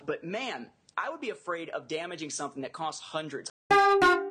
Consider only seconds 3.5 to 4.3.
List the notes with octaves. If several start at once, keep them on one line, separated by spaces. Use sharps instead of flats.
G4
F4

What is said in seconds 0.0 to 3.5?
But man. I would be afraid of damaging something that costs hundreds.